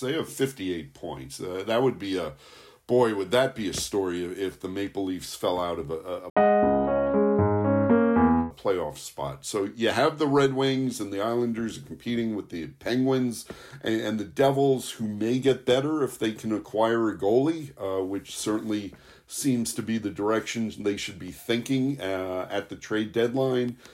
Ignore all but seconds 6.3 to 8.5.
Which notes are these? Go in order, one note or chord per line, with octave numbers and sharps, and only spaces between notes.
G#3 D#5 F#5
C#2
C#4
G#3
G#2
C#4
A#3
E2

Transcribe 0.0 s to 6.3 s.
They have 58 points. Uh, that would be a boy, would that be a story if the Maple Leafs fell out of a, a,